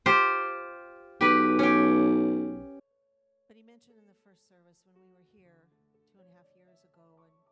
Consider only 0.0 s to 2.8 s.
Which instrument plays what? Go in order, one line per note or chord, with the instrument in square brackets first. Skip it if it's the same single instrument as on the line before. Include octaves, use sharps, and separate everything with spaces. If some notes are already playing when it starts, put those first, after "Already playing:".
[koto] F4 G4 C5
[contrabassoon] B1 [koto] G4 B4
[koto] C#4 G4